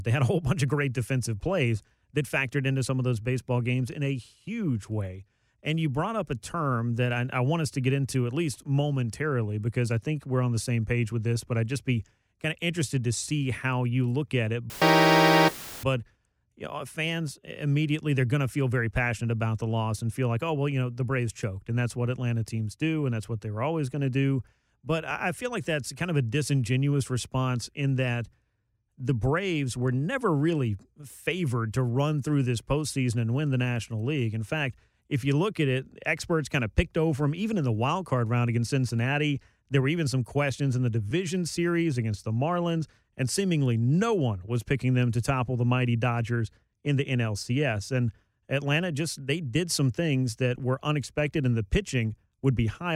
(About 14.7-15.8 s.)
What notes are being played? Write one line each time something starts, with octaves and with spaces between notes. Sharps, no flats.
E3 D#4 G4 A#4 C#5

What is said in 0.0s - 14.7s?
They had a whole bunch of great defensive plays that factored into some of those baseball games in a huge way. And you brought up a term that I, I, want us to get into at least momentarily because I think we're on the same page with this, but I'd just be kind of interested to see how you look at it.